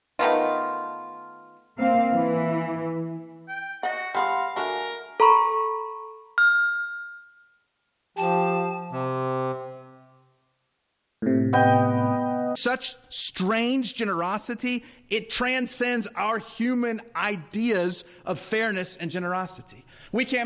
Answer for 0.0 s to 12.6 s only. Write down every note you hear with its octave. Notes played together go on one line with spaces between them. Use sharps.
D#3 A3 B3 F4
A#3 C4 F5
E3
G5
F#4 D#5 F#5
G3 B3 G#4 F5 F#5 B5 C6
D3 A3 D4 F#4 A#4 G#5
A4 A#5 B5 C#6
F6
F3 G4 A5
C3
A2 C3
B3 D#5 G5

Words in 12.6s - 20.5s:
such strange generosity, it transcends our human ideas of fairness and generosity. We can't